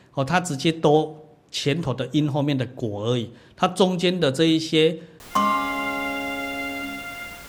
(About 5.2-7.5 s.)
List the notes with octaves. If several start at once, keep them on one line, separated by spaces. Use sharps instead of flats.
G#3 C#4 F5 C6 D6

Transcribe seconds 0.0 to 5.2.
哦，他直接都。前头的因，后面的果而已，它中间的这一些